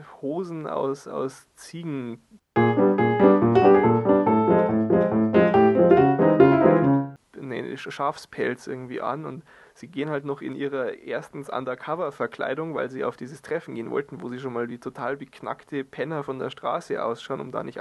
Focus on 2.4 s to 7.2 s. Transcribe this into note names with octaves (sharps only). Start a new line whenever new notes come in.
A#2 G#4
G3 B3 D4
A#2 G#4
G3 B3 D4
A#2
F#4
G3 B3 D4 G4
G#4
A#2 A4
G3 B3 D4
A2 A4
F3 G#3 C4
A2
F3 G#3 C4
A2
F3 G#3 C4
A2 G4
F3 G#3 C4
F4
C#3 F#4
E3 G#3 C4 D#4
C#3 F4
E4
E3 G#3 C4 D#4 F4
C#3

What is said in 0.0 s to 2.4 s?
Hosen aus, aus Ziegen,